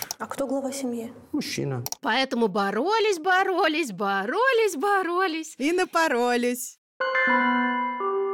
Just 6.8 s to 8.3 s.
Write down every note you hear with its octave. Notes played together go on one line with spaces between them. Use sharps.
C5 C6 F#6
E6 F#6 G6 A6 C7
B3 B5
G4